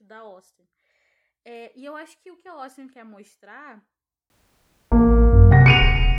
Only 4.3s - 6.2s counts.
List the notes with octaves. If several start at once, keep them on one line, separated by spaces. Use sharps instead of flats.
A1 A#3
F#2
C3 F#5 A#6
C#7 D#7 F7
D#1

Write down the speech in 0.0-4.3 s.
da Austin. É, e eu acho que o que a Austin quer mostrar